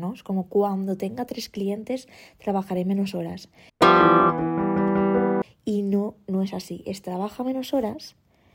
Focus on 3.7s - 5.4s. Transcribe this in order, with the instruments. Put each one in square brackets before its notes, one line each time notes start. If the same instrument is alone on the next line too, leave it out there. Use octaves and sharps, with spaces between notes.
[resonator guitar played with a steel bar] F3 G3 [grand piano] B3
[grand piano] E3
E3
E3
G3
G3
G3
B3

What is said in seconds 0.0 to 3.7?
¿no? Es como cuando tenga tres clientes trabajaré menos horas